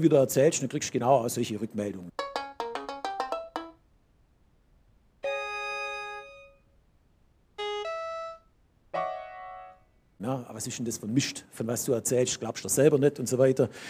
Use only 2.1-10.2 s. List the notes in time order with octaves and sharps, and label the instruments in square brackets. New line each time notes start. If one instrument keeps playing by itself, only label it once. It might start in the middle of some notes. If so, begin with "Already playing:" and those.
[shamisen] C#5
C#4
A#3
C#3
C#4
G4
C4
E5
E4
[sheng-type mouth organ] G#4 [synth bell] C#5 [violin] D#6
[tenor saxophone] G#4
E5
[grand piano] C#5 D#5 E5 F#5 C#6 D6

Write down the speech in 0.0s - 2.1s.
wieder erzählst, dann kriegst du genau solche Rückmeldungen.